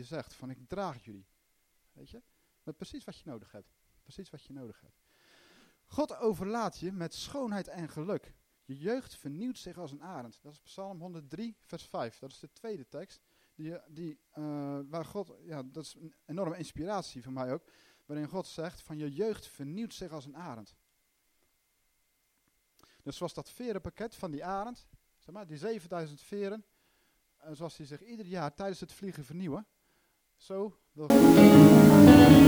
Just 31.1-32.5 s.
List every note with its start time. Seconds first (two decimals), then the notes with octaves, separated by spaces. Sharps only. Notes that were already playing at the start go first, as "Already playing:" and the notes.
Already playing: A#3 C#4 G#4
31.21 E3
31.37 G#3 C#4
31.55 D#3
31.72 A#3
31.90 G2
32.07 E2 B3
32.18 B3
32.25 D#3
32.30 C#4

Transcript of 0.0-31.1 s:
zegt. Van ik draag jullie. Weet je? Met precies wat je nodig hebt. Precies wat je nodig hebt. God overlaat je met schoonheid en geluk. Je jeugd vernieuwt zich als een arend. Dat is Psalm 103, vers 5. Dat is de tweede tekst. Die, die, uh, waar God, ja, dat is een enorme inspiratie voor mij ook. Waarin God zegt: van je jeugd vernieuwt zich als een arend. Dus zoals dat verenpakket van die arend, zeg maar, die 7000 veren, en zoals hij zich ieder jaar tijdens het vliegen vernieuwen, zo wil